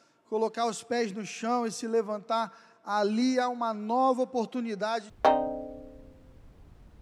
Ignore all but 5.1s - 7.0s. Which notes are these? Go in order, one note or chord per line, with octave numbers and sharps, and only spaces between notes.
D3 C4 D#4